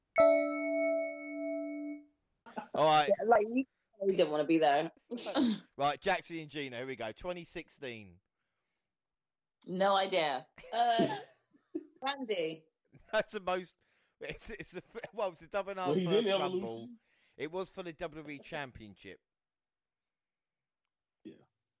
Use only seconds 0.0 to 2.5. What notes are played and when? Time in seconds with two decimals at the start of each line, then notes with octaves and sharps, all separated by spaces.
0.16 D4 E5 C#7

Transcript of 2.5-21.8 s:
All right, Yeah, like you you didn't want to be there. right, Jackson and Gina. here we go. 2016. no idea. Uh, Randy. That's the most. It's, it's a, well, it's a double and a half Well, first rumble. Evolution. It was for the WWE Championship. Yeah.